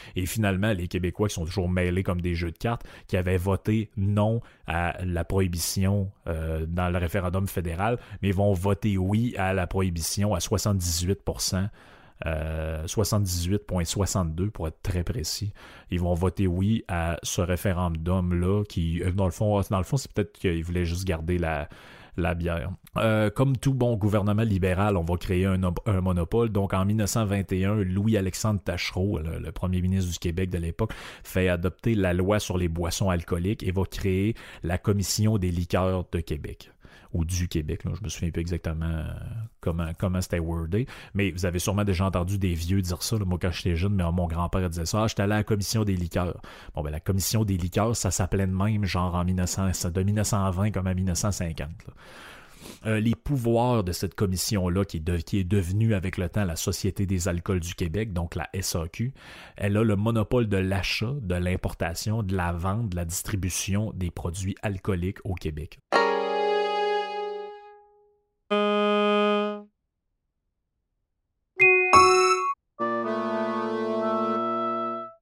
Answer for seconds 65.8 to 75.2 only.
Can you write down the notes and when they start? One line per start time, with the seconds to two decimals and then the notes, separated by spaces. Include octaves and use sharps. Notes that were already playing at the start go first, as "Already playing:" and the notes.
65.92 G3 C#4 G#4 A#4
68.51 G#3
71.60 F#4 C7 D#7
71.93 C#6 E6
72.80 A#2 D5
73.04 A3 B3
74.01 E5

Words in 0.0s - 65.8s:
Et finalement, les Québécois qui sont toujours mêlés comme des jeux de cartes, qui avaient voté non à la prohibition euh, dans le référendum fédéral, mais vont voter oui à la prohibition à 78 78.62 euh, pour être très précis. Ils vont voter oui à ce référendum-là qui, euh, dans le fond, dans le fond, c'est peut-être qu'ils voulaient juste garder la, la bière. Euh, comme tout bon gouvernement libéral, on va créer un, un monopole. Donc en 1921, Louis-Alexandre Tachereau, le, premier ministre du Québec de l'époque, fait adopter la loi sur les boissons alcooliques et va créer la Commission des liqueurs de Québec. Ou du Québec. Là, je me souviens plus exactement euh, comment comment c'était wordé, mais vous avez sûrement déjà entendu des vieux dire ça. Là, moi, quand j'étais jeune, mais mon grand-père disait ça. Ah, j'étais allé à la commission des liqueurs. Bon, ben la commission des liqueurs, ça s'appelait de même, genre en 1900, de 1920 comme à 1950. Là. Euh, les pouvoirs de cette commission-là, qui, est devenue avec le temps la Société des alcools du Québec, donc la SAQ, elle a le monopole de l'achat, de l'importation, de la vente, de la distribution des produits alcooliques au Québec.